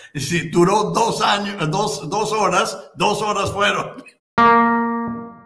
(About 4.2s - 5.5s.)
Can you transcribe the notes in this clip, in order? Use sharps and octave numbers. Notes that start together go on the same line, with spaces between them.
A#3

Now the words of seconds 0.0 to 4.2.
Y si duró dos años, dos, dos horas, dos horas fueron.